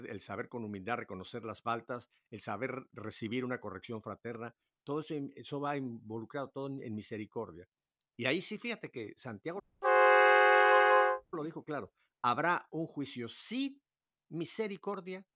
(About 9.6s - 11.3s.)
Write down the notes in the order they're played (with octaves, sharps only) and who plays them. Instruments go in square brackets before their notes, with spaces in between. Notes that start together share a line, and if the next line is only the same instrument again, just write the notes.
[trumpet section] F#4 G#4 C5